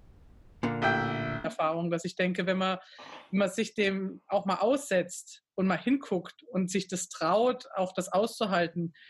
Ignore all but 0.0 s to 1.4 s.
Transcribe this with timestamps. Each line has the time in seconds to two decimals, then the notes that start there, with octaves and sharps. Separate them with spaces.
0.63 A#2 D3 A#3
0.82 A1 E4 G5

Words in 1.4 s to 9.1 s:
Erfahrungen, dass ich denke, wenn man, wenn man sich dem auch mal aussetzt und mal hinguckt und sich das traut, auch das auszuhalten,